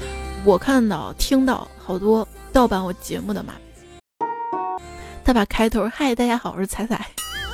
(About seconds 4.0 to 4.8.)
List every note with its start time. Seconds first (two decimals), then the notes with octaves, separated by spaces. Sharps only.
4.21 A#4
4.52 F#4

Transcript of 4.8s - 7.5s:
他把开头“嗨，大家好，我是彩彩”